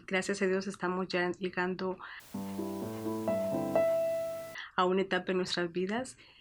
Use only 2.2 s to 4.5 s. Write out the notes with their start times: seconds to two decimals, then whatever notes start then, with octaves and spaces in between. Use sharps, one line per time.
2.34 G2
2.58 G3 E4
2.82 A2
3.04 A3 E4
3.28 G2 E5
3.51 D3 C4 E4
3.75 E5